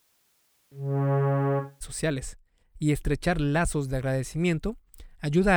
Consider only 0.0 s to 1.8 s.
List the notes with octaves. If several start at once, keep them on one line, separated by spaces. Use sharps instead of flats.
C#3